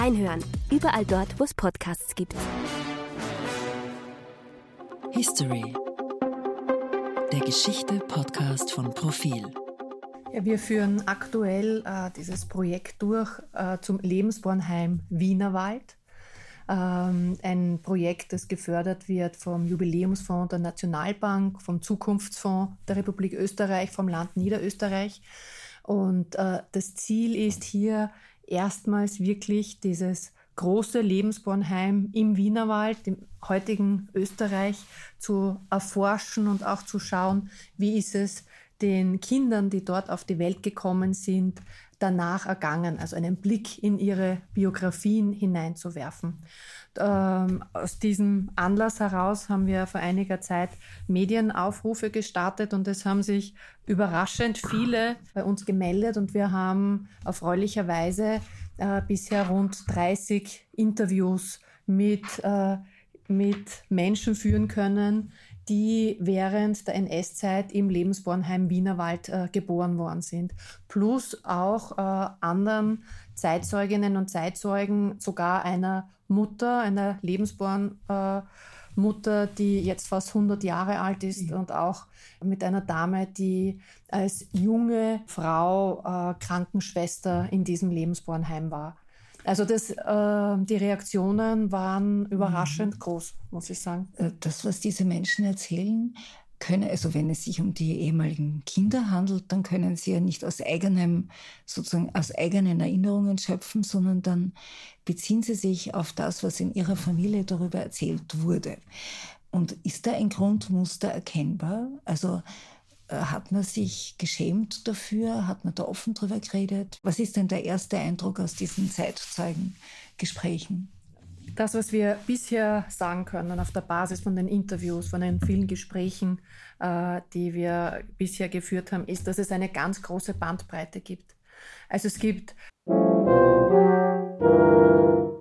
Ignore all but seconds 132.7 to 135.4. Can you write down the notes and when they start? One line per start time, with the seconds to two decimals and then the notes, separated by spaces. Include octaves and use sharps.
132.88 F3 G3 A3 C#4 E4
133.24 C2 B2 E3 G3 F4 C5
133.70 F#3 G4
134.41 D2 G2 E3 F4 A#4